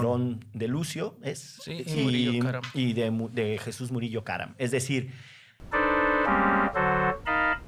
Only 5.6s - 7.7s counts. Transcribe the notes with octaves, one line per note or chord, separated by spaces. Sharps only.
D4 D#4 A4 B4 C5 D5
G3 G#3 A#3 C4 C#4 G4
D3 F#3 F#4 A4 C5
D#4 A#4 D#5 F5 A5 B5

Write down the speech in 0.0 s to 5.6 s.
Cerón de Lucio es, Sí, y Murillo Caram. y de, Jesús Murillo Caram. Es decir,